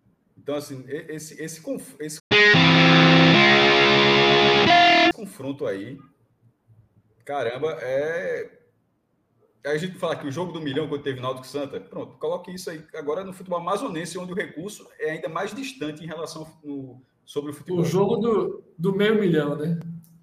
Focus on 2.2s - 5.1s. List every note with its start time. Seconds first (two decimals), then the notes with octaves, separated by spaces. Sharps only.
2.32 G#3
2.54 E3 C4
3.33 G#3 F4
4.67 E4 F5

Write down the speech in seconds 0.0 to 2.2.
Então, assim, esse, esse, esse